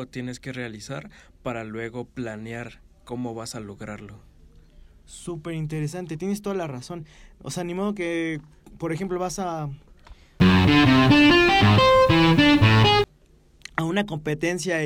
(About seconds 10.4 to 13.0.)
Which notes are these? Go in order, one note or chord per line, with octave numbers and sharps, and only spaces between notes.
F#2
D3
C3
D4
F4
G4
G#2
C5
E3
D4
A2
G#4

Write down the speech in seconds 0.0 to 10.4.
o tienes que realizar para luego planear cómo vas a lograrlo. Súper interesante, tienes toda la razón. O sea, ni modo que, por ejemplo, vas a,